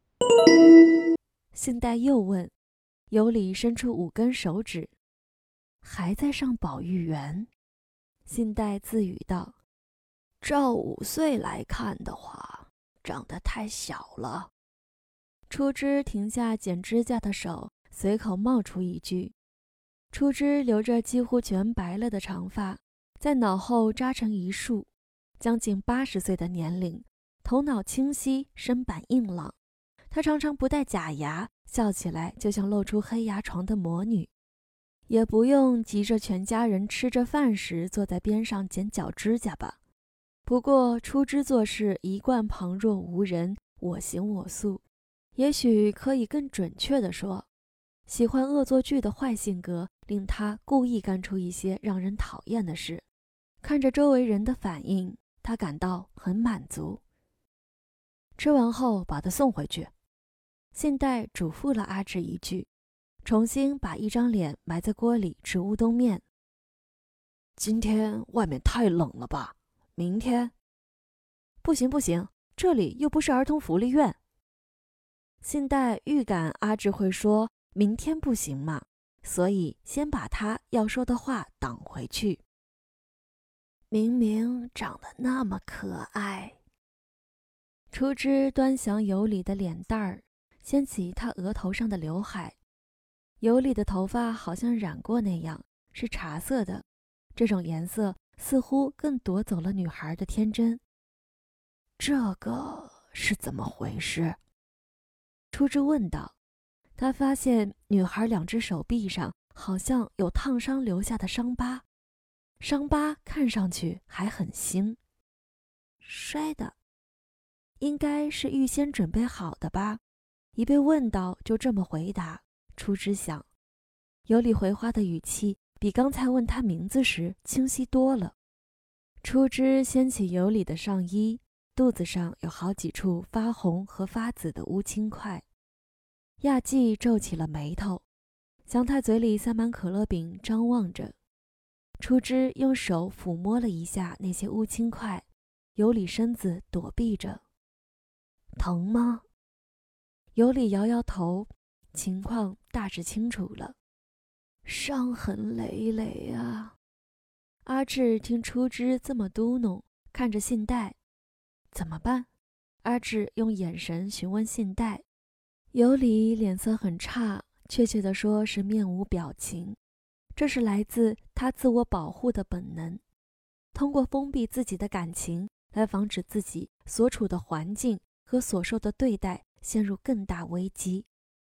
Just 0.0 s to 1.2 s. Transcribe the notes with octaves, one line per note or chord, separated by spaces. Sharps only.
B4
A#4
E5
E4